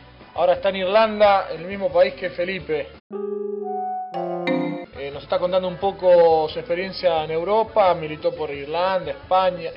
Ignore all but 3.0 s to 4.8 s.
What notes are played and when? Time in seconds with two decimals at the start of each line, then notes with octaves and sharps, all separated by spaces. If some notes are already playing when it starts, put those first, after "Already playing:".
3.11 G#3 G4 G#4
3.64 F#5
4.14 F3 C#5 E5 F#5 G5
4.47 E3 G3 C4 D4 C5